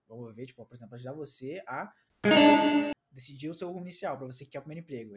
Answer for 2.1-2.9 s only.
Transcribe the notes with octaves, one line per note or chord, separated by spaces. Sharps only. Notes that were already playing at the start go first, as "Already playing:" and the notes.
G#3
D#4
D4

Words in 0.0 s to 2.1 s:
Vamos ver, tipo, por exemplo, ajudar você a